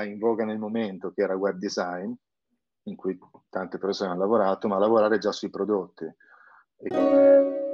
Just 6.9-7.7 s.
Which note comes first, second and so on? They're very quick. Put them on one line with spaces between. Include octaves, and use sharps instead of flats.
F#4 D#4 C#4 C#5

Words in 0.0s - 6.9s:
in voga nel momento, che era web design, in cui tante persone hanno lavorato, ma lavorare già sui prodotti. E